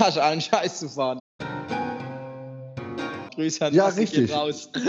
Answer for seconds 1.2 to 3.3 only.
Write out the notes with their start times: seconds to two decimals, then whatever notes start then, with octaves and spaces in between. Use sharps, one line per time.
1.40 B1 F2 D3 G3 A#4
1.68 F#2 D#3 B3 A4 G5 G#5
2.00 C3
2.77 F#2 A#2 C#3
2.98 D#2 D#4 F4 A#4 C#5 G5
3.14 G2